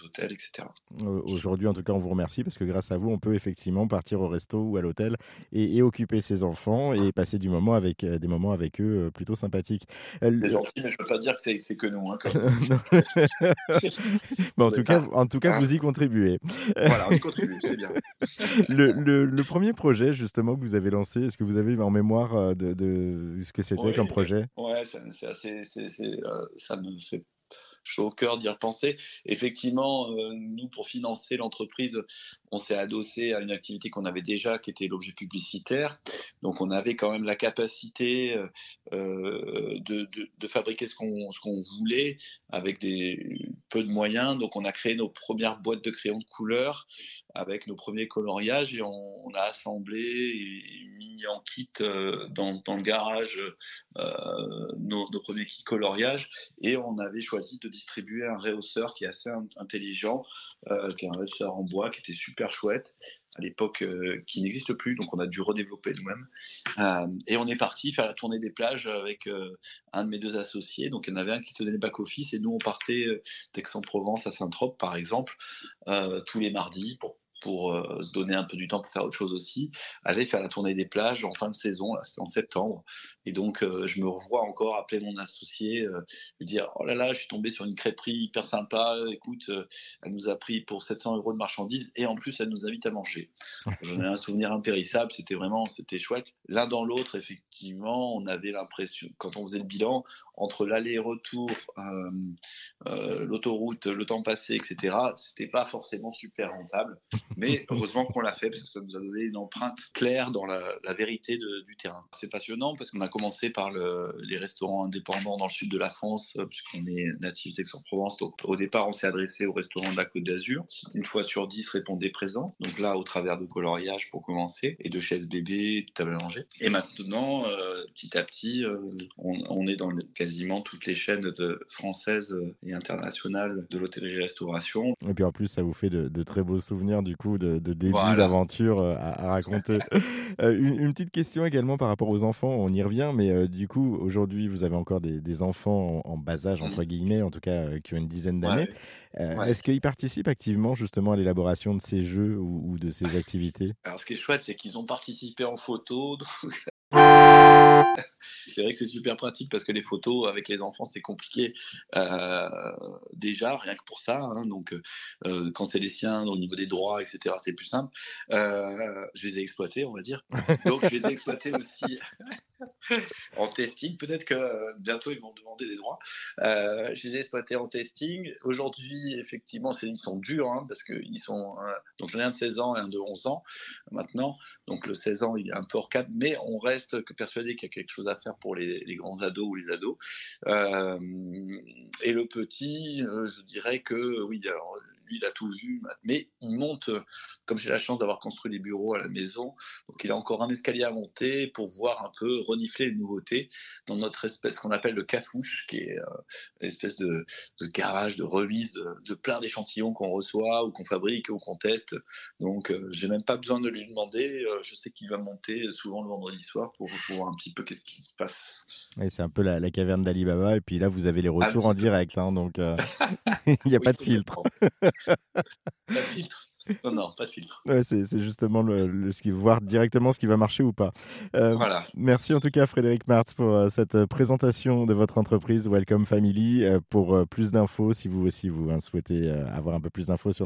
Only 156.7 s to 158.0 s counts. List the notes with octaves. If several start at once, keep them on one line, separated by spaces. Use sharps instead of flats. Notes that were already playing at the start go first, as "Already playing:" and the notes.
D3 F4 G5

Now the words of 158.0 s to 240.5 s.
c'est vrai que c'est super pratique parce que les photos avec les enfants c'est compliqué déjà rien que pour ça. Hein. donc quand c'est les siens au niveau des droits etc c'est plus simple. Euh, je les ai exploités, on va dire. Donc, je les ai exploités aussi en testing. Peut-être que euh, bientôt, ils vont demander des droits. Euh, je les ai exploités en testing. Aujourd'hui, effectivement, ils sont durs hein, parce qu'ils sont. donc, j'en ai un de 16 ans et un de 11 ans maintenant. Donc, le 16 ans, il est un peu hors cadre, mais on reste persuadé qu'il y a quelque chose à faire pour les, grands ados ou les ados. et le petit, je dirais que oui, alors, lui, il a tout vu, mais il monte, comme j'ai la chance d'avoir construit les bureaux à la maison, donc il a encore un escalier à monter pour voir un peu renifler les nouveautés dans notre espèce qu'on appelle le cafouche, qui est euh, une espèce de, garage, de remise de, plein d'échantillons qu'on reçoit ou qu'on fabrique ou qu'on teste. Donc, euh, j'ai même pas besoin de lui demander. Euh, je sais qu'il va monter souvent le vendredi soir pour, voir un petit peu qu'est-ce qui se passe. c'est un peu la, caverne d'Alibaba. Et puis là, vous avez les retours en direct, hein, donc il n'y a pas de filtre. pas de filtre. Non, non, pas de filtre. c'est justement le, ce qui, voir directement ce qui va marcher ou pas. Euh, voilà. Merci en tout cas, Frédéric Martz, pour euh, cette euh, présentation de votre entreprise Welcome Family. pour plus d'infos, si vous aussi vous hein, souhaitez avoir un peu plus d'infos sur